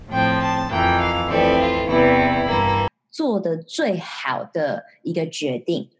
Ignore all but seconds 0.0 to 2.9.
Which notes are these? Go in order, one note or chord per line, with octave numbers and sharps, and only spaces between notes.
A2 F3 C4 G5
A5
F2 E3 A#3 G5
F5
F2 E3 A3 C4 D5
F4
E2 C3 E3 G3 E4
G2 E3 A#3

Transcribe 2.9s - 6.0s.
做得最好的一个决定。